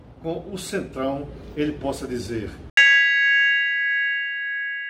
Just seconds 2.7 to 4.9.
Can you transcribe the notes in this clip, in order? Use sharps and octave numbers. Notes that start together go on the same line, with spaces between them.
G#6 B6 C#7 F7